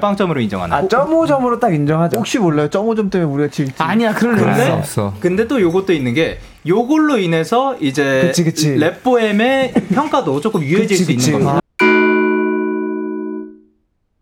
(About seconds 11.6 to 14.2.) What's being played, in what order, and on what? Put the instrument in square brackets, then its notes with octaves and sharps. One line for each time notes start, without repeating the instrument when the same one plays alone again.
[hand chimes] A3 D#4 F#4 B5 F#6 D7